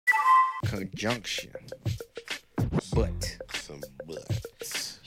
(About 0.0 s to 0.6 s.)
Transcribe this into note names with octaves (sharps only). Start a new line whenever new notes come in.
B6
A5
D6
C6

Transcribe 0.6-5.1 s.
Conjunction. But. Some buts.